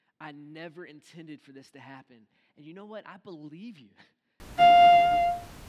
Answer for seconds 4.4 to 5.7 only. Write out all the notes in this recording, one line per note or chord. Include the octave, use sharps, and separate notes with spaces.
F5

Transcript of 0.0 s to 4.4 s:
I never intended for this to happen. And you know what? I believe you.